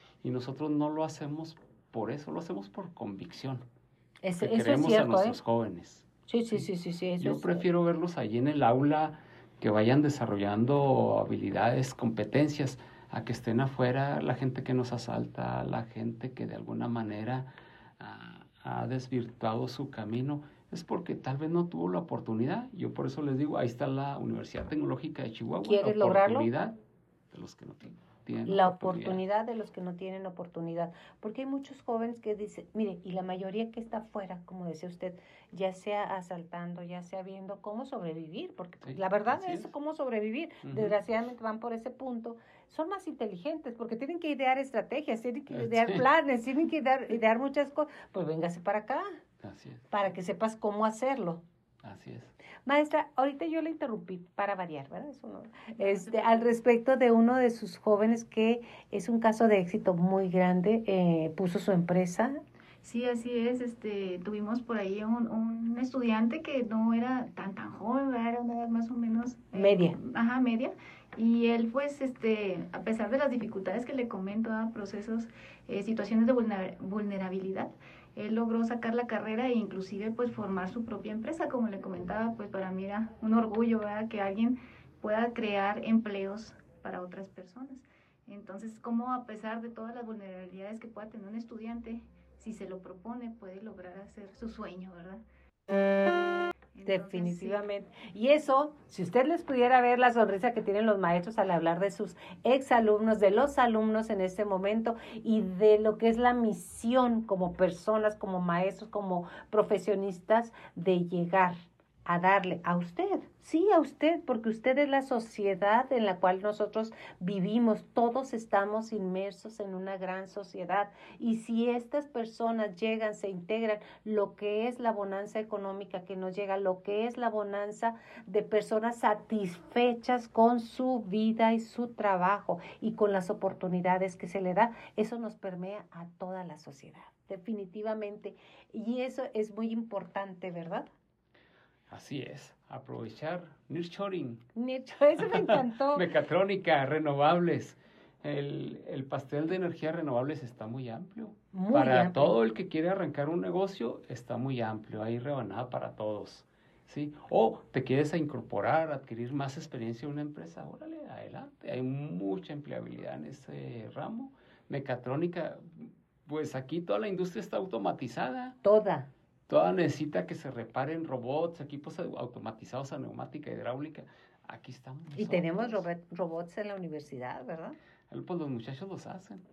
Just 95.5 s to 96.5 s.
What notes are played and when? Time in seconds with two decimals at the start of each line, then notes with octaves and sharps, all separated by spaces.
95.70 G3
96.06 F4